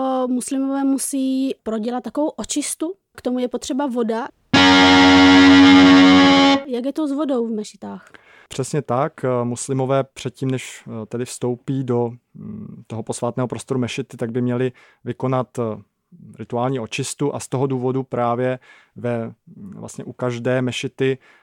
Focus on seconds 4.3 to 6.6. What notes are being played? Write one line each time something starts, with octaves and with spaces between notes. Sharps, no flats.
C#4 A#4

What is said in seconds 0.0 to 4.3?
muslimové musí prodělat takovou očistu. K tomu je potřeba voda.